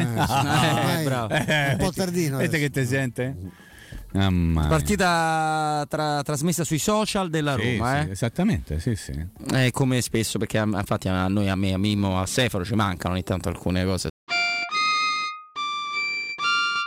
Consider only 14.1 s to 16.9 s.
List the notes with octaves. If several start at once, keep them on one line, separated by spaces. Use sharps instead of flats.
F5 D7
D#6 C7
D6
D7
D6 F6